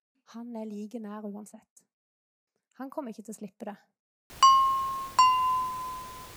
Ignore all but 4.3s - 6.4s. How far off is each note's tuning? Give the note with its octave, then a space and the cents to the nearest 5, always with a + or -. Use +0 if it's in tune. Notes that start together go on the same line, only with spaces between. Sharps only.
C6 +40
C6 -45